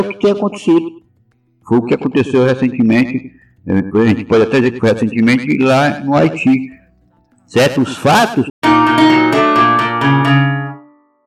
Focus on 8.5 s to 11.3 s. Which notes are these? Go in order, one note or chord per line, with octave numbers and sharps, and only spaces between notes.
A#2 D#4
A#2
D#4
F#3
A3 D4
A#2
A#2
C#3
C#3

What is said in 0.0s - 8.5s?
o que tem acontecido. Foi o que aconteceu recentemente, é, a gente pode até dizer que foi recentemente lá no Haiti. Certos fatos